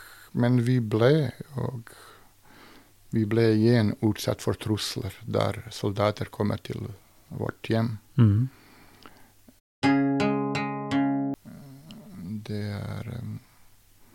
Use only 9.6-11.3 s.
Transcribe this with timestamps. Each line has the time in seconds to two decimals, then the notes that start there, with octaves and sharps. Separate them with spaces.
9.83 C#3 G#4
10.20 G#3
10.55 G#3
10.91 C#3